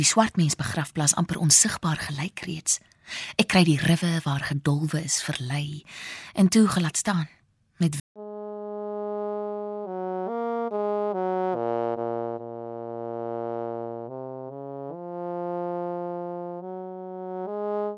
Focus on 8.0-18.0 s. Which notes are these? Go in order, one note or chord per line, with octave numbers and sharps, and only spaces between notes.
G#3
F#3
A#3
G#3
F#3
A#2
A#2
A#2
C3
C#3
F3
F#3
G#3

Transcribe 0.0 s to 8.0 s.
die swart mens begrafplaas amper onsigbaar gelyk reeds. Ek kry die riwe waar gedolwe is verlei en toe gelaat staan met